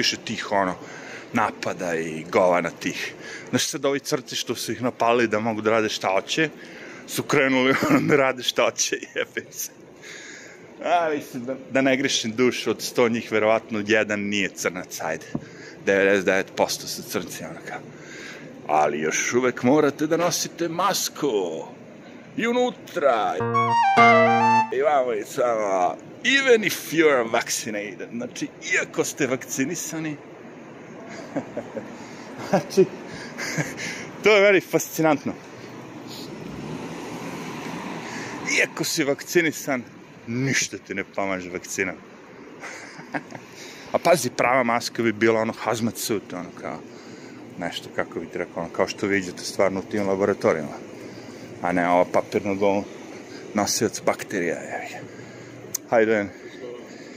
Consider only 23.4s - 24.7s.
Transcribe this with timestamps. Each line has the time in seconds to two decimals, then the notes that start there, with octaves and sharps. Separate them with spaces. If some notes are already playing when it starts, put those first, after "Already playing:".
Already playing: A#2 A#3
23.54 C#6
23.68 A#5
23.83 G5
23.97 A#2 A#3 F5
24.12 E5
24.27 G5
24.41 A5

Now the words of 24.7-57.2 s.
i vamo i samo. Even if you're vaccinated. Znači, iako ste vakcinisani. znači, to je veri fascinantno. Iako si vakcinisan, ništa ti ne pomaže vakcina. A pazi, prava maska bi bila ono hazmat suit, ono kao nešto, kako bi ti rekao, ono, kao što vidite stvarno u tim laboratorijama. A ne ova papirna dolu nosioc bakterija, je. Hajde.